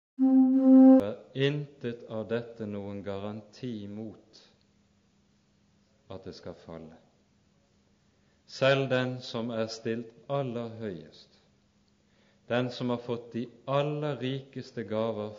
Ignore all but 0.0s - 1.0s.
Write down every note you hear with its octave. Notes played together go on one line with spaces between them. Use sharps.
C4
C4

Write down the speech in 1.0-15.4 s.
er intet av dette noen garanti mot at det skal falle. Selv den som er stilt aller høyest, den som har fått de aller rikeste gaver